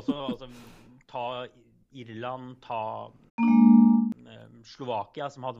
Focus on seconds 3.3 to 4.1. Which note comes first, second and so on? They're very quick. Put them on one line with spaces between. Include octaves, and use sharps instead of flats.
A#3 D4 G#3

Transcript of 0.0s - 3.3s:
også altså, ta Irland, ta